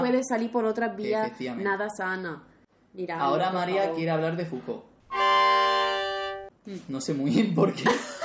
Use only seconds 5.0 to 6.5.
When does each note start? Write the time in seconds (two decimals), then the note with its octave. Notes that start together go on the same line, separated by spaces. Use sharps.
5.13 A#3 G4 A#4 D5 C6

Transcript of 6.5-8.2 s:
Mm. No sé muy bien por qué.